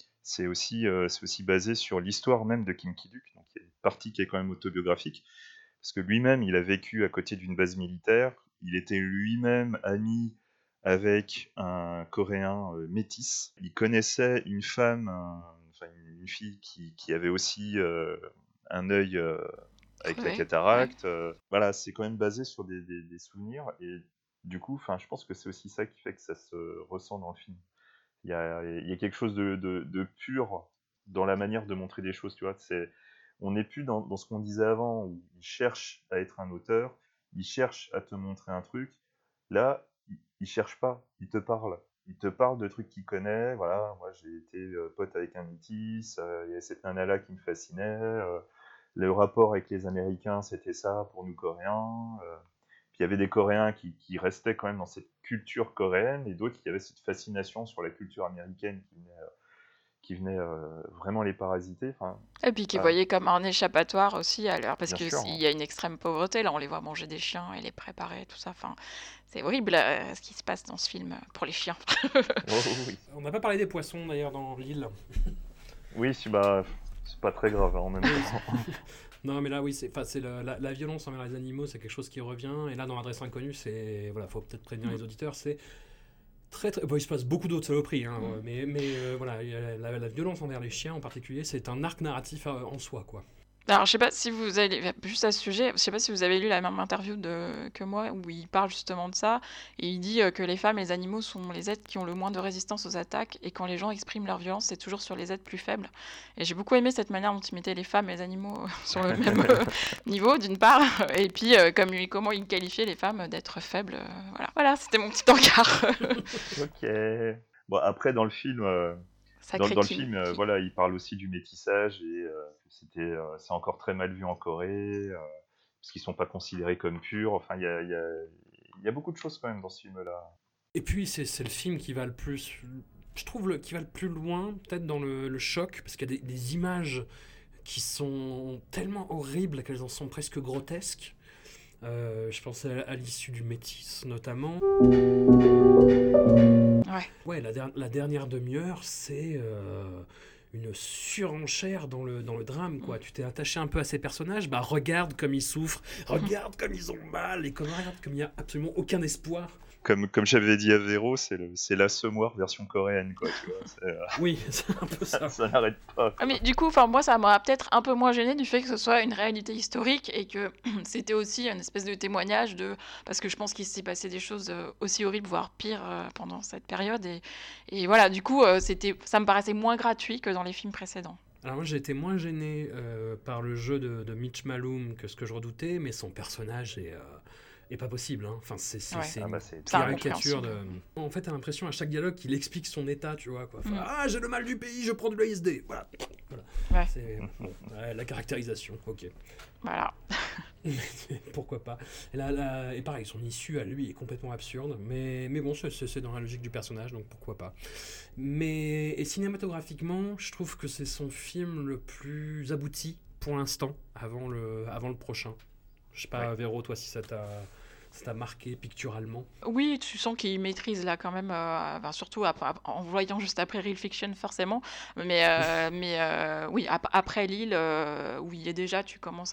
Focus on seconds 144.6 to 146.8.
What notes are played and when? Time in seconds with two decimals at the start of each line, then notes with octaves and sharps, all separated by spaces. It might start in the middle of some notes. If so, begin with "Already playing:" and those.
Already playing: G4
144.80 B2
145.28 B2 F#4
145.45 F#4
145.60 G4
145.77 B2 B4
146.14 D5
146.24 A#2 C#5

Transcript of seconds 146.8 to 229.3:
Ouais. Ouais, la, der- la dernière demi-heure, c'est euh, une surenchère dans le, dans le drame, quoi. Tu t'es attaché un peu à ces personnages, bah regarde comme ils souffrent, regarde comme ils ont mal, et comme, regarde comme il n'y a absolument aucun espoir. Comme, comme j'avais dit à Véro, c'est, le, c'est l'assommoir version coréenne, quoi. Tu vois, c'est, euh, Oui, c'est un peu ça. ça n'arrête pas. Ah, mais du coup, enfin moi, ça m'a peut-être un peu moins gêné du fait que ce soit une réalité historique et que c'était aussi une espèce de témoignage de parce que je pense qu'il s'est passé des choses euh, aussi horribles, voire pires euh, pendant cette période et, et voilà, du coup, c'était, ça me paraissait moins gratuit que les films précédents. Alors moi été moins gêné euh, par le jeu de, Mitch Malum que ce que je redoutais, mais son personnage est, euh, est pas possible. hein. Enfin c'est c'est- Ouais. c'est Ah une bah, C'est caricature de. En fait t'as l'impression à chaque dialogue qu'il explique son état, tu vois quoi. Enfin, Mm. Ah j'ai le mal du pays, je prends de l'ASD. Voilà. voilà. Ouais. C'est bon, ouais, la caractérisation. Ok. Voilà. Pourquoi pas. Et, là, là- et pareil, son issue à lui est complètement absurde, mais, mais bon, c'est dans la logique du personnage, donc pourquoi pas. Mais et cinématographiquement, je trouve que c'est son film le plus abouti pour l'instant, avant le, avant le prochain. Je sais pas, Véro, toi, si ça t'a ça t'a marqué picturalement. Oui, tu sens qu'il maîtrise là quand même, euh, enfin, surtout après, en voyant juste après Real Fiction forcément, mais, euh, mais euh, oui, ap- après Lille, euh, où il est déjà, tu commences